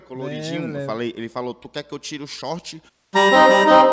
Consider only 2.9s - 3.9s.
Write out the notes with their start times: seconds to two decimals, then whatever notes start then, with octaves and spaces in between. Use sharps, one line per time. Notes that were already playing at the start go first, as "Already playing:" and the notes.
3.15 G3 A#5
3.32 C4 D#4
3.49 G3
3.67 C4 D#4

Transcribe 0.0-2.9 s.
Coloridinho. Lembro. Falei, ele falou, tu quer que eu tire o short?